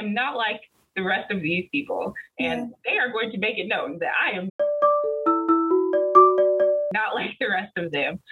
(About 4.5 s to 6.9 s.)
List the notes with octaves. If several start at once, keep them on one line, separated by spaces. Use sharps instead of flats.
D5
D5 D6
A4
E4 E6
E4 E6
F#4
D5
F#4 D6
D5
D5